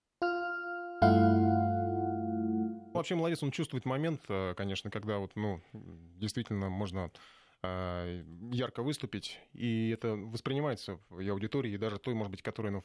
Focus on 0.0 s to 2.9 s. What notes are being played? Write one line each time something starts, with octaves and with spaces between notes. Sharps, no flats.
F4 F6
G2 A3 E4 F4 F5 F#5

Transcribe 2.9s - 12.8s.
вообще молодец, он чувствует момент, э, конечно, когда вот, ну, действительно можно ярко выступить, и это воспринимается и аудитории, и даже той, может быть, которая, ну, в